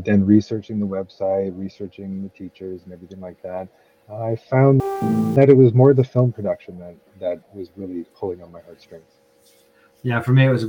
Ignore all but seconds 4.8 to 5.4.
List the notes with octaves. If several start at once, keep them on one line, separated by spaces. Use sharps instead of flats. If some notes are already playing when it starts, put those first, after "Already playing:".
Already playing: G4
A2 E3 A3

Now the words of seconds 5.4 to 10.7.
that it was more the film production that that was really pulling on my heartstrings. Yeah, for me, it was a